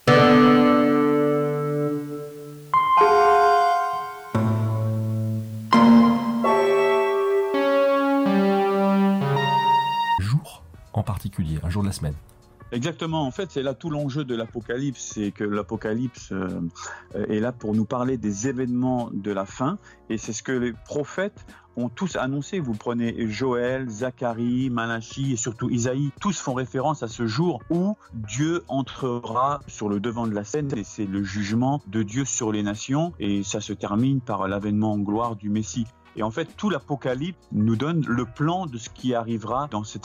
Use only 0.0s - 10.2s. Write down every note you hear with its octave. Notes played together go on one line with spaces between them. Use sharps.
D3 B3
C6
G#4 F5 F#5 A5 G6
A2
D2 A#3 C6
G4 C#5 E5 A5 C#6
C#4
G3
C#3
A#5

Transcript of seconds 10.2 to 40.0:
jour en particulier, un jour de la semaine. Exactement. En fait, c'est là tout l'enjeu de l'Apocalypse, c'est que l'Apocalypse euh, est là pour nous parler des événements de la fin, et c'est ce que les prophètes ont tous annoncé. Vous prenez Joël, Zacharie, Malachi et surtout Isaïe, tous font référence à ce jour où Dieu entrera sur le devant de la scène, et c'est le jugement de Dieu sur les nations, et ça se termine par l'avènement en gloire du Messie. Et en fait, tout l'Apocalypse nous donne le plan de ce qui arrivera dans cette